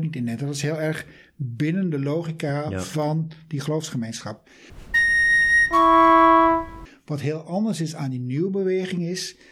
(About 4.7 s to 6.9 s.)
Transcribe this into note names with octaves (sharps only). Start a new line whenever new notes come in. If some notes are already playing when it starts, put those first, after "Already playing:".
A#6
E4 C#6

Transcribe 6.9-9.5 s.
Wat heel anders is aan die nieuwe beweging is